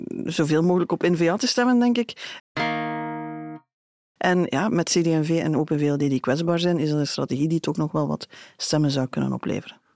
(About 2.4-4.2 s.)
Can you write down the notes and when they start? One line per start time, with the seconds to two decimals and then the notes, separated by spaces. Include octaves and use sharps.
2.57 D#3 A#3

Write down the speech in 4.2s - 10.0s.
En ja, met CD&V en Open VLD die kwetsbaar zijn, is dat een strategie die toch nog wel wat stemmen zou kunnen opleveren.